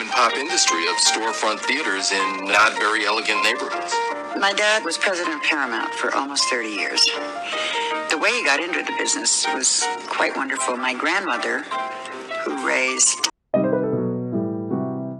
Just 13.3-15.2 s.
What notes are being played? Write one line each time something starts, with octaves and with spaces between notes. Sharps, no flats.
C3 D#3 G3 D#5
C5
B4
A4
B2
F#3
A2 E3 G3
C3 E3 G3 F#4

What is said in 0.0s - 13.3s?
and pop industry of storefront theaters in not very elegant neighborhoods. My dad was president of Paramount for almost 30 years. The way he got into the business was quite wonderful. My grandmother, who raised